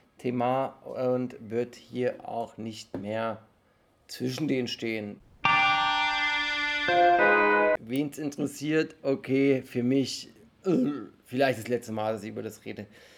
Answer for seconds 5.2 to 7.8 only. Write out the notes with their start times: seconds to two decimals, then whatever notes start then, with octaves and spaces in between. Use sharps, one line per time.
5.45 D4 G5 A#5 D6
6.88 F4 C5
7.19 G#3 D#4 B4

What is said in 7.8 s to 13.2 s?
Wen es interessiert, okay, für mich äh, vielleicht das letzte Mal, dass ich über das rede.